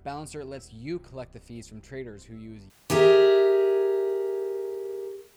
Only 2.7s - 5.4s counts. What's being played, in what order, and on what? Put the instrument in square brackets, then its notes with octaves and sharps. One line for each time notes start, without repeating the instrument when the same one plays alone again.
[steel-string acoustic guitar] G4 G#4 A#4 E5